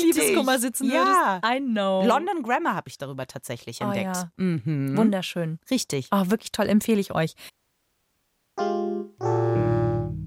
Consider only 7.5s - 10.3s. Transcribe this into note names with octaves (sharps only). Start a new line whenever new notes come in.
G#3 F4 G4
A#2 F#4 G4 A4
B1 G2 D#3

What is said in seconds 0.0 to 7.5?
im Liebeskummer sitzen Ja. würdest. I know. London Grammar habe ich darüber tatsächlich Oh entdeckt. ja. Mhm. Wunderschön. Richtig. Oh, wirklich toll, empfehle ich euch.